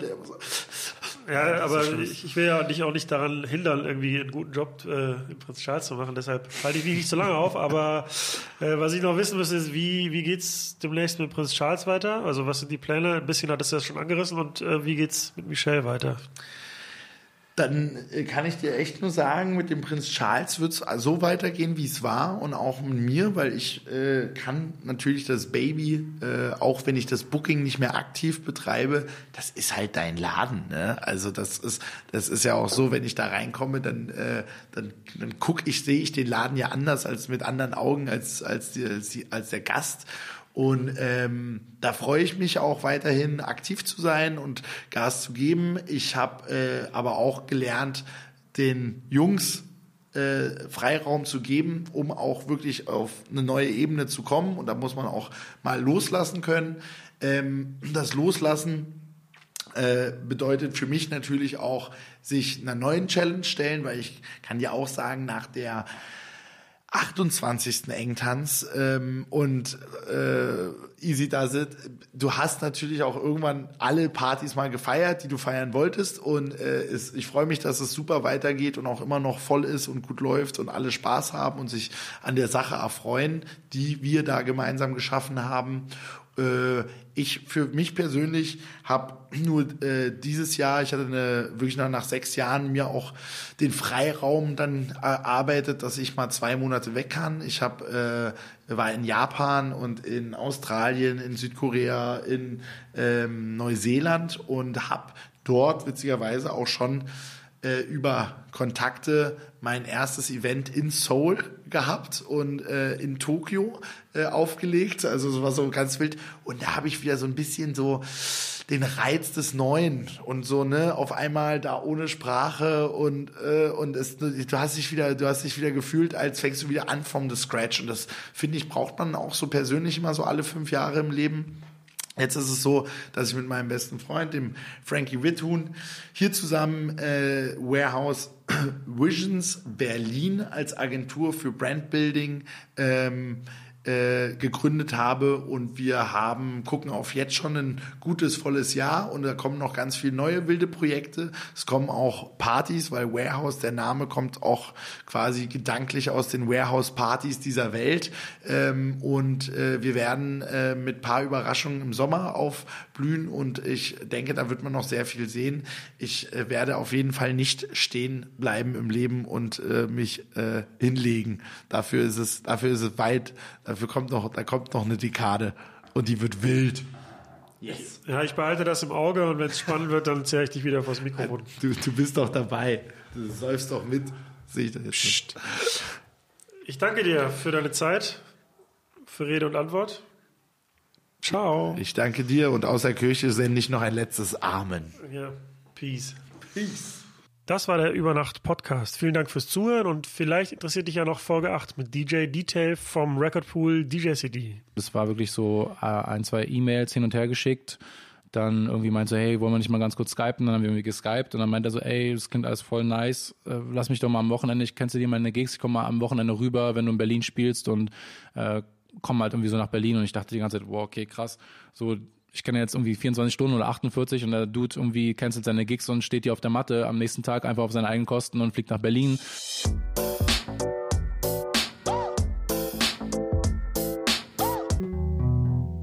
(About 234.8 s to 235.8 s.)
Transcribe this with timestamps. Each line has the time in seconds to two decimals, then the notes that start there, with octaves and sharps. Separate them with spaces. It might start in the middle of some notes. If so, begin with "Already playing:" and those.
Already playing: F#3
234.93 D#2
235.19 B2
235.45 E2